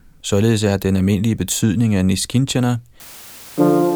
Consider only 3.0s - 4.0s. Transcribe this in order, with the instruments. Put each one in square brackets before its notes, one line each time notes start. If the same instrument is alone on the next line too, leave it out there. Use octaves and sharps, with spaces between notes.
[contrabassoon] D3 [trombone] F3